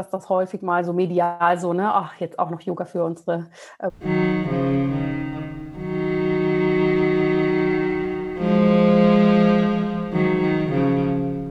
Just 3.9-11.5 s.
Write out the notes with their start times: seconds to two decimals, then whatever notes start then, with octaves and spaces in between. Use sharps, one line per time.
4.03 D#3 F#3
4.47 C#3 F3
4.91 D#3
5.77 D#3 F#3
8.38 F3 G#3
10.12 D#3 F#3
10.41 D#3
10.70 C#3 F3